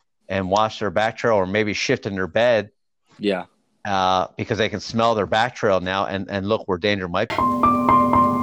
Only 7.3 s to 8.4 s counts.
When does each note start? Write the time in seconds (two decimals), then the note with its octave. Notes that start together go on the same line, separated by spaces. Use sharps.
7.38 C6
7.63 D6
7.89 C6
8.13 C6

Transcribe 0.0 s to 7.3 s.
and watch their back trail, or maybe shift in their bed. Yeah. Uh, because they can smell their back trail now and and look where danger might